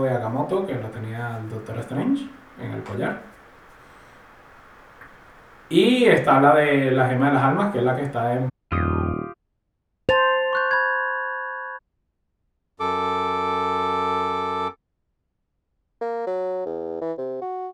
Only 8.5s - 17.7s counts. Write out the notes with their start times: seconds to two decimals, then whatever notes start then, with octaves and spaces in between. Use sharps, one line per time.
8.72 D#1 F2 F4 G4 D#6
10.09 C5 A5 A6 F7
10.53 C#6 F#6 G6
10.71 B5 G#6
12.80 F#2 A4 D6
16.01 A#3
16.27 F#3
16.66 E2
17.01 E3
17.18 C3
17.42 F#4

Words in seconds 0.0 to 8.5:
de Agamotto, que lo tenía el Doctor Strange, en el collar. Y está la de la gema de las almas, que es la que está en